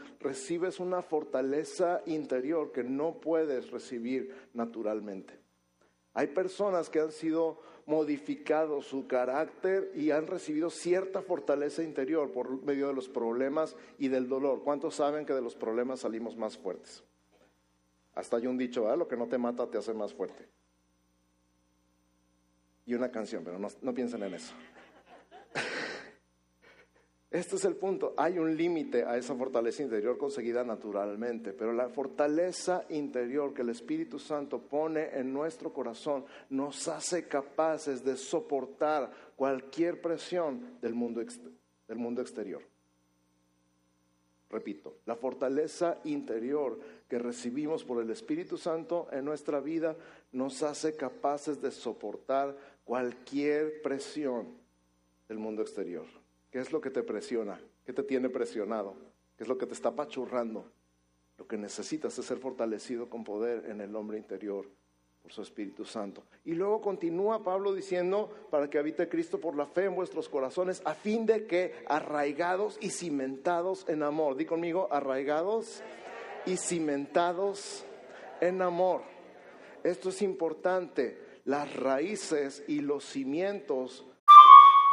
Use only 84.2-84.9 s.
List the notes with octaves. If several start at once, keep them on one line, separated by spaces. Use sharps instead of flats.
D6
C6
C#6